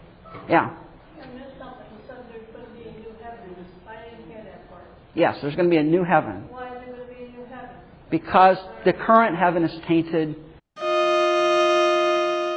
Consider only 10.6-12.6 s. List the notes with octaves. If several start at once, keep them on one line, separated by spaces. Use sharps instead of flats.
F4 D#5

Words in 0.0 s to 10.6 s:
Yeah. I missed something, you said there's going to be a new heaven. I didn't hear that part. Yes, there's going to be a new heaven. Why is there going to be a new heaven? Because the current heaven is tainted,